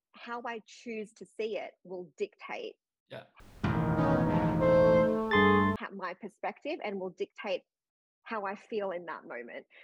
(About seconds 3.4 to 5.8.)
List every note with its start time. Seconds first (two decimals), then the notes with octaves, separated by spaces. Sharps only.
3.63 E1 A1 F2 D#3
3.96 B3 C#4 D#4
4.27 D#2 G#2 F3 D#4
4.59 A3 C5
5.31 G2 G#4 C6 A6